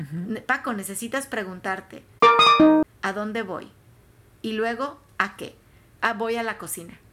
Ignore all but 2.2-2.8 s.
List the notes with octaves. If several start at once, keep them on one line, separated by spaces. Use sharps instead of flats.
A#4 D6
D#6
D6
D#4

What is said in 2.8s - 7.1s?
¿a dónde voy? Y luego ¿a qué? Ah, voy a la cocina.